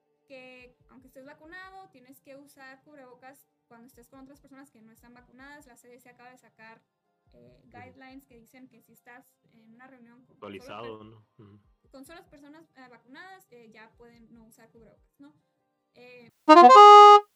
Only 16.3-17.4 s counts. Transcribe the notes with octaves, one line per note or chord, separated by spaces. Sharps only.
D#4
F4
B3
C5
G#4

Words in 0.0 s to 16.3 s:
que aunque estés vacunado, tienes que usar cubrebocas cuando estés con otras personas que no están vacunadas, la CDC acaba de sacar eh, guidelines que dicen que si estás en una reunión con, actualizado, ¿no? con solo las personas eh, vacunadas, eh, ya pueden no usar cubrebocas, ¿no?